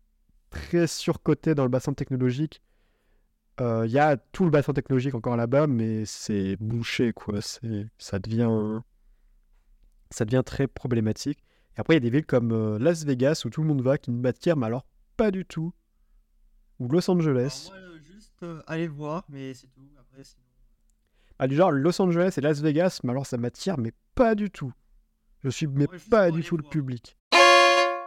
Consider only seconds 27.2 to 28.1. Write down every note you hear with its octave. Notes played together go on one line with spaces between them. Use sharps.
F4 C#5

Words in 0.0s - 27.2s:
très surcotée dans le bassin technologique. Euh, Il y a tout le bassin technologique encore là-bas, mais c'est bouché, quoi. C'est, ça devient, ça devient très problématique. Et après, il y a des villes comme euh, Las Vegas où tout le monde va, qui ne m'attirent, mais alors pas du tout. Ou Los Angeles. Alors, moi, euh, juste euh, aller voir, mais c'est tout. Après. Ah, du genre Los Angeles et Las Vegas, mais alors ça m'attire, mais pas du tout. Je suis mais Ouais, pas du tout le public.